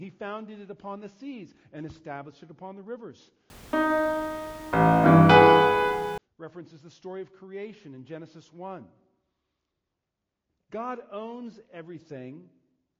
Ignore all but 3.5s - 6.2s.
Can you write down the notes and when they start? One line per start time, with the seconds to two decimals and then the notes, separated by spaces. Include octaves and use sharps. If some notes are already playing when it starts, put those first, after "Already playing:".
3.73 D#4
4.73 A1
5.04 G2 E3
5.29 G#4 B4 F#5